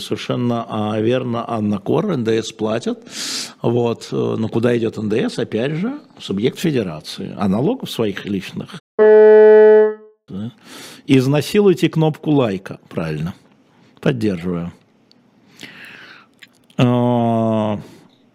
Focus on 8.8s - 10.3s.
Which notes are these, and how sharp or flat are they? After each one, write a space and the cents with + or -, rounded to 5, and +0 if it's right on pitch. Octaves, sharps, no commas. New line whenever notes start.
A3 -45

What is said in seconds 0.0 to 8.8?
Совершенно а, верно, Анна Кор, НДС платят. Вот. Но куда идет НДС? Опять же, субъект федерации. А налогов своих личных.